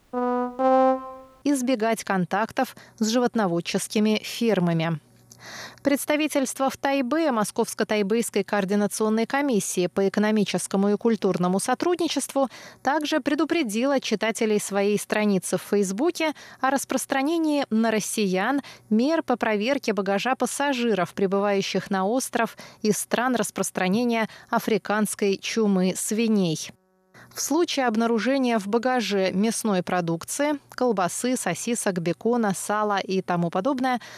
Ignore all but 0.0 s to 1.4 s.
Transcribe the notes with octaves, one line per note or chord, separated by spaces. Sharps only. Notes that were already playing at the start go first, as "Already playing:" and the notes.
B3
C4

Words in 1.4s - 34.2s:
избегать контактов с животноводческими фермами. Представительство в Тайбе Московско-Тайбэйской координационной комиссии по экономическому и культурному сотрудничеству также предупредило читателей своей страницы в Фейсбуке о распространении на россиян мер по проверке багажа пассажиров, прибывающих на остров из стран распространения африканской чумы свиней. В случае обнаружения в багаже мясной продукции, колбасы, сосисок, бекона, сала и тому подобное,